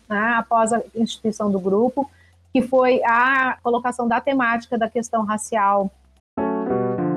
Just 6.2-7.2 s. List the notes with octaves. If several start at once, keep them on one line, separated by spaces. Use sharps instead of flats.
F#3 A3 C#4 F#4 A4
B2 G3 B3
D3 F3